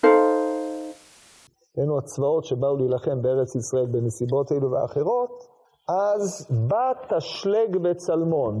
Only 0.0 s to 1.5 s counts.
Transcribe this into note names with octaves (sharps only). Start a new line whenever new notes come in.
D#4 A4 C5 F5